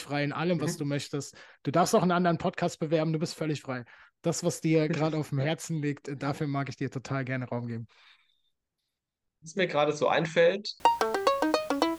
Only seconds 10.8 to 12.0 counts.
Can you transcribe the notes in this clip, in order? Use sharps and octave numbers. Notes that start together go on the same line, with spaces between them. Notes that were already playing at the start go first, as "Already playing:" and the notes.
A#5
A3
G4
C#5
D#4
D#5
C#4
E4